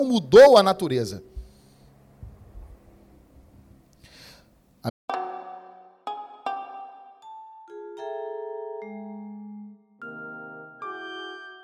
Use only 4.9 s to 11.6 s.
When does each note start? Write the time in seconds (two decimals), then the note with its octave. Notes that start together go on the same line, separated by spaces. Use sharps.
5.09 F#3 G4
6.07 G#4
6.46 G4
7.22 A5
7.68 F4 G#4
7.97 G#4 A4 E5 G5 A#5
8.82 G#3
10.02 C3 D#3 A#3 F6
10.82 E4 F#4 G#4 D6 G6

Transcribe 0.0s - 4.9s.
mudou a natureza. A